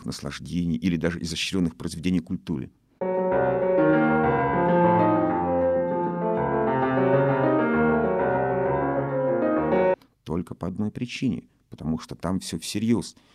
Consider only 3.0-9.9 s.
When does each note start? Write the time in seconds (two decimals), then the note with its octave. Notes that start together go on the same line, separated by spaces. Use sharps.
3.01 F#3
3.17 F#3
3.31 C2
3.47 F#3
3.62 F#3
3.78 D#3
3.93 A#3
4.08 D#2
4.23 C#2
4.38 C#2
4.53 F3
4.68 F3
4.84 A2
4.99 D#4
5.14 F2
5.29 F2
5.45 C4
5.61 C4
5.76 F3
5.91 F3
6.06 F3
6.21 A3
6.37 C#2
6.52 A3
6.67 C3
6.82 C3
6.97 F#3
7.13 C#3
7.29 C3
7.43 D#4
7.59 A#3
7.73 D#2
7.89 A3
8.04 F#3
8.19 C2
8.34 C2
8.50 F#3
8.65 C#2
8.81 C#4
8.96 C#3
9.10 C4
9.27 A#2
9.42 D#4
9.56 D#2
9.72 F#3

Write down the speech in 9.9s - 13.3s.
Только по одной причине. Потому что там все всерьез.